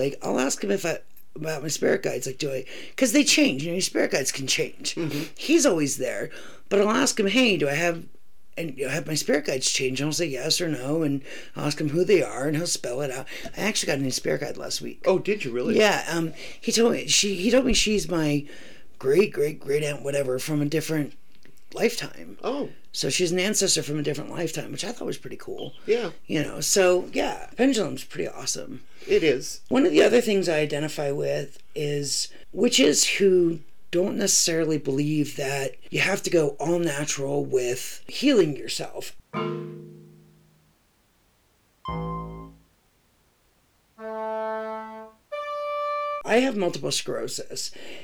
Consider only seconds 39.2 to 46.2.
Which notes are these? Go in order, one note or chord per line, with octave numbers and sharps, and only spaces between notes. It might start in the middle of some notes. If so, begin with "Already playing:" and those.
D#3 G#3 A#3 F4 A4 A#4
A1 C6
A3
D5